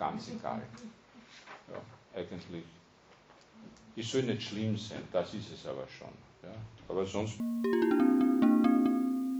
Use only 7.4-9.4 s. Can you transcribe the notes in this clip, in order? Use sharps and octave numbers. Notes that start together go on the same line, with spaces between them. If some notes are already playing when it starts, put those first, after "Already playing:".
Already playing: A#3
G4
F4
E4
D4
C4
C4
A#3 D4
C4
C4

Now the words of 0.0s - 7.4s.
ganz egal. Ja, eigentlich. Ich soll nicht schlimm sein, das ist es aber schon. Ja. Aber sonst